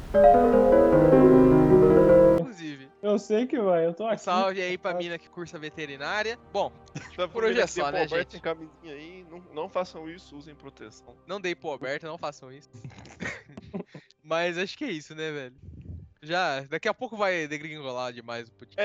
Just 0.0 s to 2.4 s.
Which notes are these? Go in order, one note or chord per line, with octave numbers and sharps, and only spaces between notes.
G#3 D5
F5
B3 B4
A#4
G#3 C5
E4 C#5
D#3 C5
B4
C4 G4
F#4
C3
D#3
G3 F#4
A#4
E4
C5
E4 C5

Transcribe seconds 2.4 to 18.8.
inclusive. Eu sei que vai, eu tô Um aqui. salve aí pra mina que cursa veterinária. Bom, Pra Por hoje é que só, né, Alberto gente? em camisinha aí, não, não façam isso, usem proteção. não dei pro Alberto, não façam isso. Mas acho que é isso, né, velho? Já, daqui a pouco vai degringolar demais o podcast.